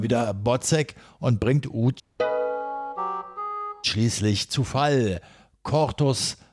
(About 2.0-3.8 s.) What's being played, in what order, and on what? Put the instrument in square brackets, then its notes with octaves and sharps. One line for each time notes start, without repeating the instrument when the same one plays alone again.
[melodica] C#4 [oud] B4 D#5
[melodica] F#3 G4
G#4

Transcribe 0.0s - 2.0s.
wieder Botzek und bringt Uth